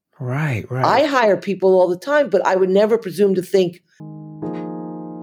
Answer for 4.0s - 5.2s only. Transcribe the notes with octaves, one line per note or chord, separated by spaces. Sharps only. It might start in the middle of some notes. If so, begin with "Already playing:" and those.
Already playing: D#3 G#3
F3 A#3 D#4 G#4